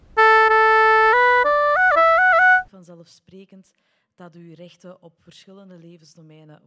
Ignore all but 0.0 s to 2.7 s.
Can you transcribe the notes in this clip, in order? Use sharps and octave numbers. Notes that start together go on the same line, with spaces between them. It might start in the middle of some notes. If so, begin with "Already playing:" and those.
A4
A4
B4
D5
F#5
D5
E5
F#5
E5
F#5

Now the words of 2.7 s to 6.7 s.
vanzelfsprekend dat uw rechten op verschillende levensdomeinen